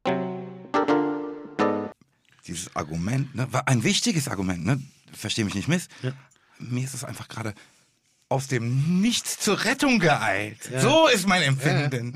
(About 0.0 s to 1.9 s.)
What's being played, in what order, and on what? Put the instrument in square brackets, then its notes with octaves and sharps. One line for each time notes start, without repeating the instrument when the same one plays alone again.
[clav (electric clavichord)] C3 F#3 C4
D4 G4 A4 A#4
D3 D4 F4 A#4
G#2 B3 A4 D5 D#5